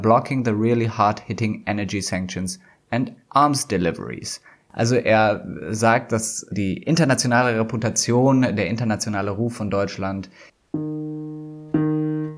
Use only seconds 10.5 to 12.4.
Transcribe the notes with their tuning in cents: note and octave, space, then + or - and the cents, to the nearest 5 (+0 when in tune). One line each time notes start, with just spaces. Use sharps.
D#3 -30
D#3 -20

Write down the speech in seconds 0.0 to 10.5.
blocking the really hard-hitting energy sanctions and arms deliveries. Also er sagt, dass die internationale Reputation, der internationale Ruf von Deutschland